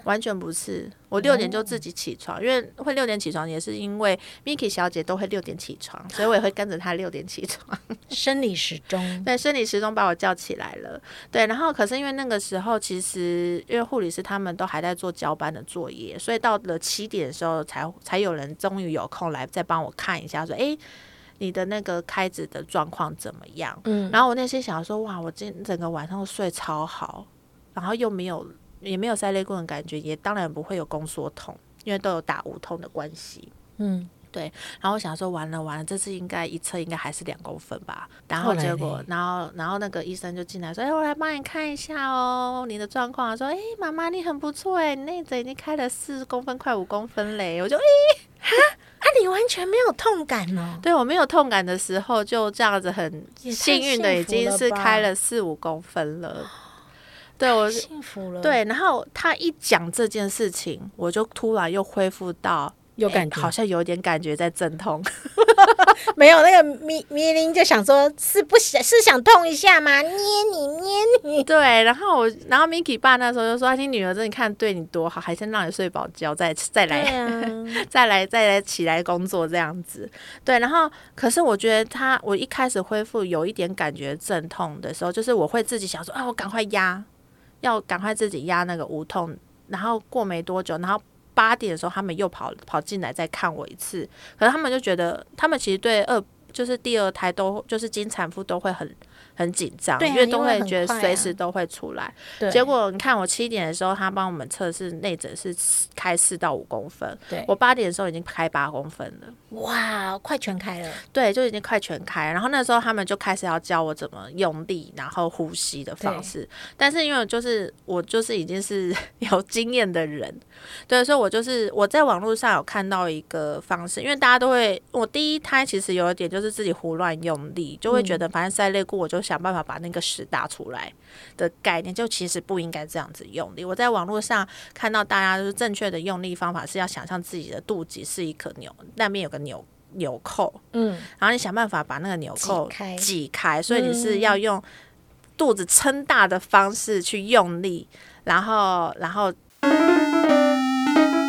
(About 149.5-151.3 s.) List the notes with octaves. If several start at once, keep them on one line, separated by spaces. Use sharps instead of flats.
C#4 D4
D#4
E4
F4
D#4
E4
D#4
C4 D4
D4
C#4 D#4
E4